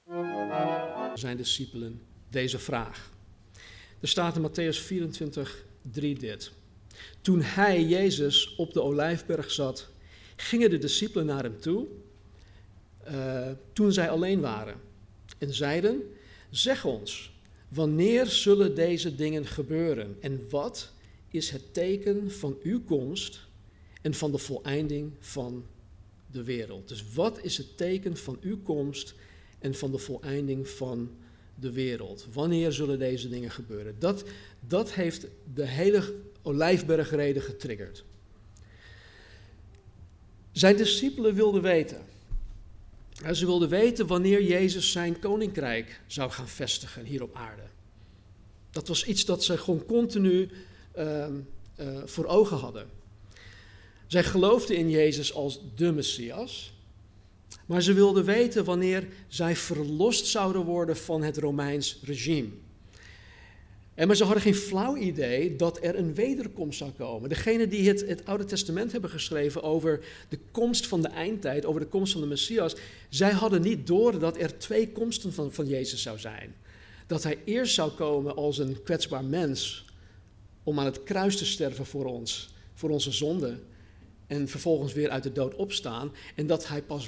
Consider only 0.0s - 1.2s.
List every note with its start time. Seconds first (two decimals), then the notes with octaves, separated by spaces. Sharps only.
0.09 F3 F4
0.22 G#2 G#5
0.50 D#3 F3 F#4 A#4 D#5 E5
0.65 B4 E5 G#5
0.81 F2
0.95 A3 C4 F#4 A5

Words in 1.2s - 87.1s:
zijn discipelen deze vraag. Er staat in Matthäus 24, 3 dit. Toen hij, Jezus, op de Olijfberg zat, gingen de discipelen naar hem toe, uh, toen zij alleen waren, en zeiden, zeg ons, wanneer zullen deze dingen gebeuren en wat is het teken van uw komst en van de voleinding van de wereld? Dus wat is het teken van uw komst en van de voleinding van de wereld? Wanneer zullen deze dingen gebeuren? Dat, dat heeft de hele Olijfbergreden getriggerd. Zijn discipelen wilden weten. Ze wilden weten wanneer Jezus zijn koninkrijk zou gaan vestigen hier op aarde. Dat was iets dat ze gewoon continu uh, uh, voor ogen hadden. Zij geloofden in Jezus als de Messias, maar ze wilden weten wanneer zij verlost zouden worden van het Romeins regime. En maar ze hadden geen flauw idee dat er een wederkomst zou komen. Degene die het, het, Oude Testament hebben geschreven over de komst van de eindtijd, over de komst van de Messias, zij hadden niet door dat er twee komsten van, van Jezus zou zijn. Dat hij eerst zou komen als een kwetsbaar mens om aan het kruis te sterven voor ons, voor onze zonden. En vervolgens weer uit de dood opstaan. En dat hij pas